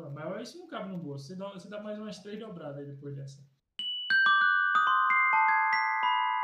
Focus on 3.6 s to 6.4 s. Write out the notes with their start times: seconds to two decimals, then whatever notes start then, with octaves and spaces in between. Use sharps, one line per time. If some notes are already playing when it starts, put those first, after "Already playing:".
3.79 F#7
4.10 G6
4.26 D6
4.41 F#6
4.75 D#6
4.87 C6
5.10 C7
5.33 A5
5.48 G#6
5.73 B6
6.03 B5